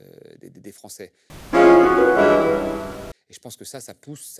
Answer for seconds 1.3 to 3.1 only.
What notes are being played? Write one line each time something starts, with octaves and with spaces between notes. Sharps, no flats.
F3 G#3 C#4 E4
F#4
B4
G2 E3 G#3 C#4 E4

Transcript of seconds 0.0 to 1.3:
des, Français.